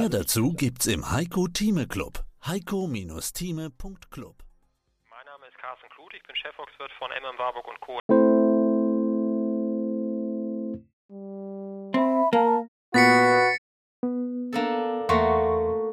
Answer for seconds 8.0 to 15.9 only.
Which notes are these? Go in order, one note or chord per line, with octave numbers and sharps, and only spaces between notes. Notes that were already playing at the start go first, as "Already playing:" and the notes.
A3 C4 E4 C5
G3
C4 E5 B5
A#3 A#4 F5 A5 A#5
A#2 B3 F#4 B4 A6 B6 C#7
B3
A#3 D4 A4
E2 A3 A#3 F#4 C6 C#6